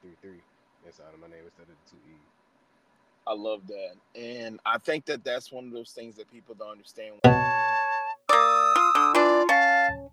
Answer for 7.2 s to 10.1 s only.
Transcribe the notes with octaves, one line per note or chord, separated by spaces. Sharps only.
B2 C#5 A5
A#3 D5 D#6 E6
F4
D3
E3 D4 F4 D5
C#4 F5 A5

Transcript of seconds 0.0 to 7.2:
three three inside of my name instead of the two E's. I love that. And I think that that's one of those things that people don't understand